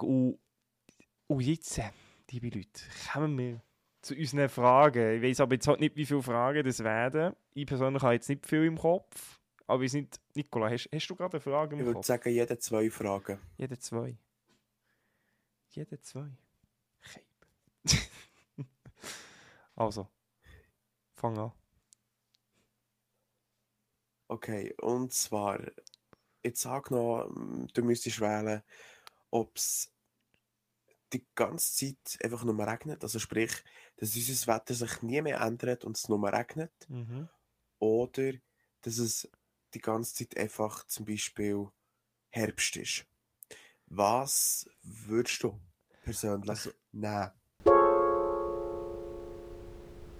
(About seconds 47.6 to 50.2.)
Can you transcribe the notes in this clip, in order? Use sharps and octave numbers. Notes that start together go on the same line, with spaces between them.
F4 G#4 A4 C5 C#5 F5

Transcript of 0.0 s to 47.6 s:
Und, und jetzt, äh, liebe Leute, kommen wir zu unseren Fragen. Ich weiß aber jetzt halt nicht, wie viele Fragen das werden. Ich persönlich habe jetzt nicht viel im Kopf. Aber wir sind. Nicola, hast, hast du gerade eine Frage im ich Kopf? Ich würde sagen, jede zwei Fragen. Jede zwei. Jede zwei. also, fang an. Okay, und zwar, jetzt sag noch, du müsstest wählen, ob es die ganze Zeit einfach nur regnet. Also sprich, dass unser Wetter sich nie mehr ändert und es nur regnet. Mhm. Oder dass es die ganze Zeit einfach zum Beispiel Herbst ist. Was würdest du persönlich also, nehmen?